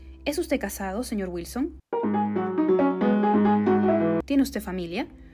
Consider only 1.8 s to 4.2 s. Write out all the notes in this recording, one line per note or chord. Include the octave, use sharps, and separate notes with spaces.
A#4
G#2
G#4
F#3 F#4
D#4
F#3
C#4
G#3 B3
G#4
G#2
G#4
G#2 F#4
F#4
E4
E3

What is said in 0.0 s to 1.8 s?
¿Es usted casado, señor Wilson?